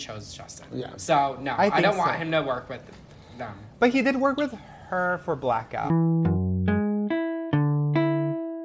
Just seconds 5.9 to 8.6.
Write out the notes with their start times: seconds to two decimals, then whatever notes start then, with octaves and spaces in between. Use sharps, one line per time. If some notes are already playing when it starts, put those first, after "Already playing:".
Already playing: E3
6.25 F#2
6.68 G#3
7.10 E4
7.53 D3
7.96 E4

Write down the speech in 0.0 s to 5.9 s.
chose Justin. Yeah. So no, I I, don't want him to work with them. But he did work with her for Blackout.